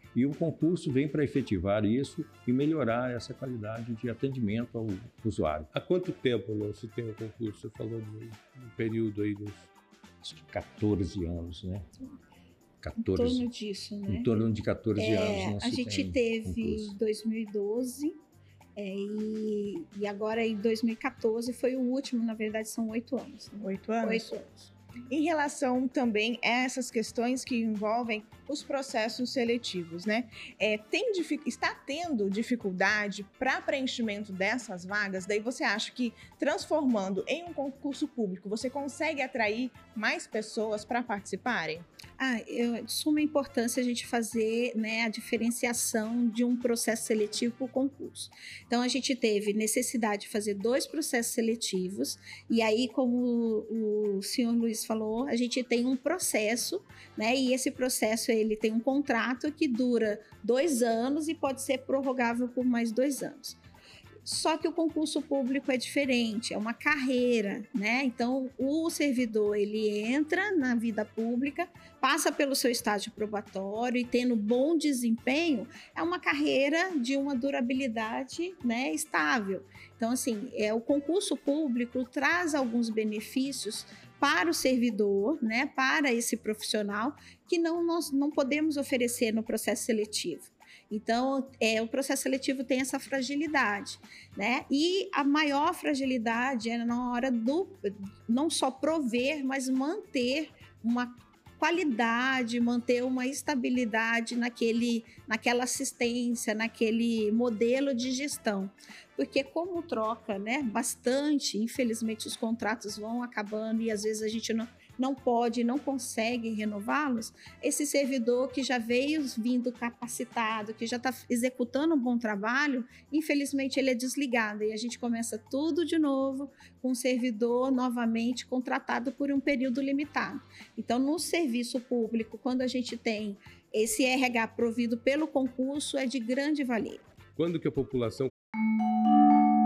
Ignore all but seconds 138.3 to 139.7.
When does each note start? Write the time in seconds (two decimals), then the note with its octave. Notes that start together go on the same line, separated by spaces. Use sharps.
138.54 A3
138.79 A3 F#5
139.05 D4 F#5
139.30 A3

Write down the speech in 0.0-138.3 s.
E o concurso vem para efetivar isso e melhorar essa qualidade de atendimento ao usuário. Há quanto tempo não se tem o um concurso? Você falou de um período aí dos acho que 14 anos, né? 14, em torno disso, né? Em torno de 14 é, anos. a gente teve em 2012 é, e, e, agora em 2014 foi o último, na verdade são oito anos. Né? Oito anos? Oito anos. Em relação também a essas questões que envolvem os processos seletivos, né? É, tem, está tendo dificuldade para preenchimento dessas vagas? Daí você acha que transformando em um concurso público, você consegue atrair mais pessoas para participarem? Ah, eu, de suma importância a gente fazer né, a diferenciação de um processo seletivo o concurso. Então, a gente teve necessidade de fazer dois processos seletivos, e aí, como o, o senhor Luiz falou, a gente tem um processo, né, e esse processo ele tem um contrato que dura dois anos e pode ser prorrogável por mais dois anos. Só que o concurso público é diferente, é uma carreira, né? Então, o servidor ele entra na vida pública, passa pelo seu estágio probatório e tendo bom desempenho, é uma carreira de uma durabilidade, né, estável. Então, assim, é o concurso público traz alguns benefícios para o servidor, né, para esse profissional que não nós não podemos oferecer no processo seletivo. Então, é, o processo seletivo tem essa fragilidade, né? E a maior fragilidade é na hora do não só prover, mas manter uma qualidade, manter uma estabilidade naquele, naquela assistência, naquele modelo de gestão. Porque como troca, né, bastante, infelizmente os contratos vão acabando e às vezes a gente não não pode, não consegue renová-los, esse servidor que já veio vindo capacitado, que já está executando um bom trabalho, infelizmente ele é desligado e a gente começa tudo de novo com o servidor novamente contratado por um período limitado. Então, no serviço público, quando a gente tem esse RH provido pelo concurso, é de grande valia. Quando que a população